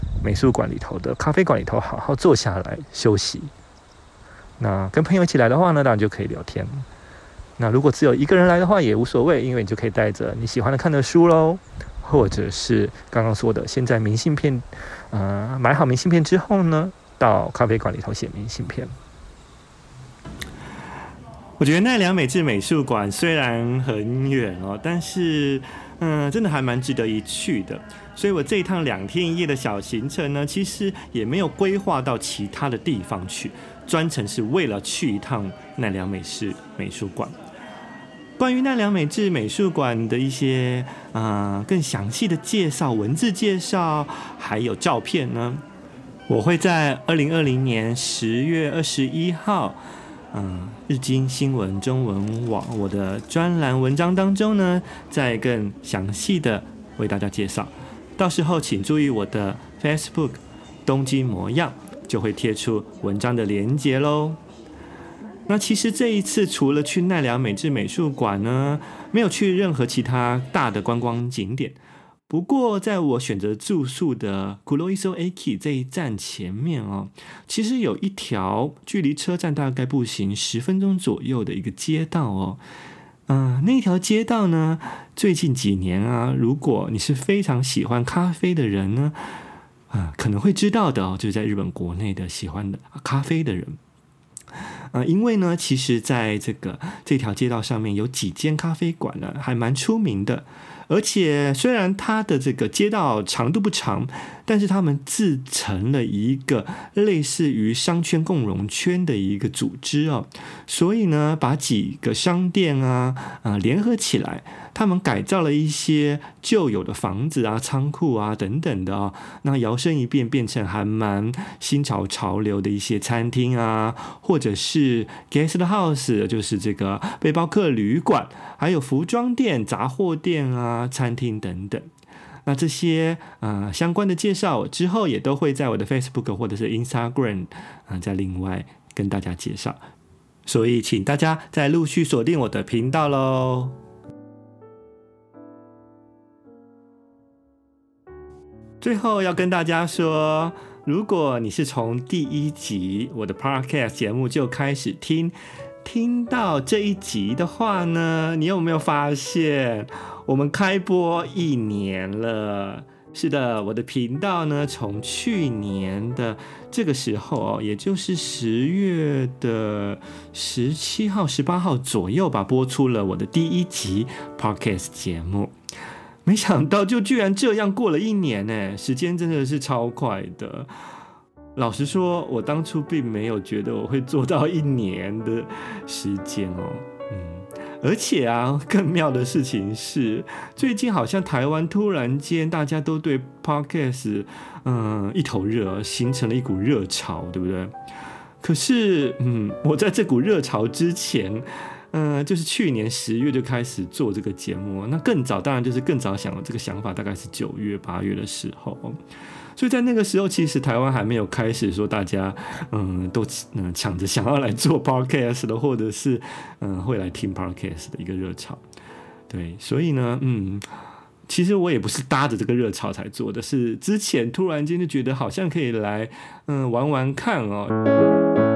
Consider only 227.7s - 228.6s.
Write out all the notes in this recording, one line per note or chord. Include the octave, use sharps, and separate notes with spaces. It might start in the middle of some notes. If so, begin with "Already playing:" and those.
Already playing: A2
C#4
E3 G#3
C#4
A2 C#4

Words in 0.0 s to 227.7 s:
美术馆里头的咖啡馆里头好好坐下来休息。那跟朋友一起来的话呢，当然就可以聊天。那如果只有一个人来的话也无所谓，因为你就可以带着你喜欢的看的书喽，或者是刚刚说的，现在明信片，呃，买好明信片之后呢，到咖啡馆里头写明信片。我觉得奈良美智美术馆虽然很远哦，但是嗯，真的还蛮值得一去的。所以我这一趟两天一夜的小行程呢，其实也没有规划到其他的地方去，专程是为了去一趟奈良美智美术馆。关于奈良美智美术馆的一些啊、呃、更详细的介绍、文字介绍，还有照片呢，我会在二零二零年十月二十一号。嗯，日经新闻中文网我的专栏文章当中呢，再更详细的为大家介绍。到时候请注意我的 Facebook 东京模样，就会贴出文章的连结喽。那其实这一次除了去奈良美智美术馆呢，没有去任何其他大的观光景点。不过，在我选择住宿的 Kuroiso Eki 这一站前面哦，其实有一条距离车站大概步行十分钟左右的一个街道哦。嗯、那条街道呢，最近几年啊，如果你是非常喜欢咖啡的人呢，啊、可能会知道的哦，就是在日本国内的喜欢的咖啡的人。呃，因为呢，其实在这个这条街道上面有几间咖啡馆呢，还蛮出名的。而且虽然它的这个街道长度不长，但是他们自成了一个类似于商圈共荣圈的一个组织哦，所以呢，把几个商店啊啊、联合起来，他们改造了一些旧有的房子啊、仓库啊等等的哦，那摇身一变变成还蛮新潮潮流的一些餐厅啊，或者是 guest house，就是这个背包客旅馆，还有服装店、杂货店啊。餐厅等等，那这些啊、呃、相关的介绍之后也都会在我的 Facebook 或者是 Instagram 啊、呃、再另外跟大家介绍，所以请大家再陆续锁定我的频道喽。最后要跟大家说，如果你是从第一集我的 Podcast 节目就开始听，听到这一集的话呢，你有没有发现我们开播一年了？是的，我的频道呢，从去年的这个时候哦，也就是十月的 十七号、十八号左右吧，播出了我的第一集 Podcast 节目。没想到就居然这样过了一年呢，时间真的是超快的。老实说，我当初并没有觉得我会做到一年的时间哦。而且啊，更妙的事情是，最近好像台湾突然间大家都对 Podcast 嗯一头热，形成了一股热潮，对不对？可是，嗯，我在这股热潮之前。嗯，就是去年十月就开始做这个节目，那更早当然就是更早想了这个想法，大概是九月八月的时候，所以在那个时候，其实台湾还没有开始说大家 嗯都嗯抢着想要来做 podcast 的，或者是 嗯会来听 podcast 的一个热潮，对，所以呢，嗯。其实我也不是搭着这个热潮才做的，是之前突然间就觉得好像可以来，嗯，玩玩看哦。